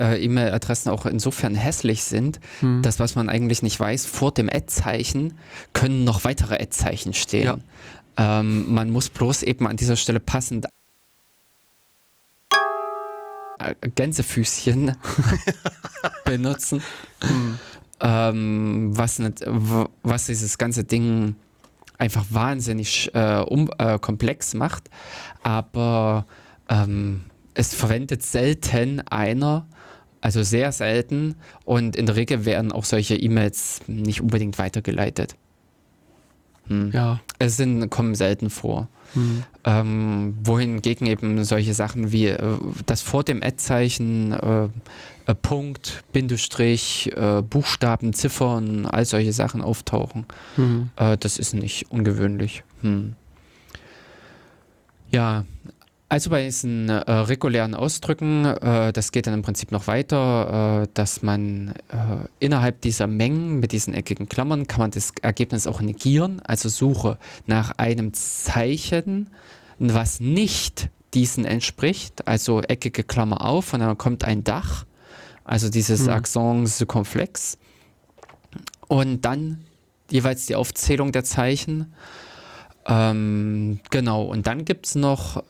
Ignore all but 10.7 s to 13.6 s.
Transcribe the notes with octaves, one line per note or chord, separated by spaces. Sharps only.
G4 G#4 E5 C#6 G#6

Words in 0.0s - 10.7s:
äh, E-Mail-Adressen auch insofern hässlich sind, Hm. das, was man eigentlich nicht weiß, vor dem Ad-Zeichen können noch weitere Ad-Zeichen stehen. Ja. Ähm, man muss bloß eben an dieser Stelle passend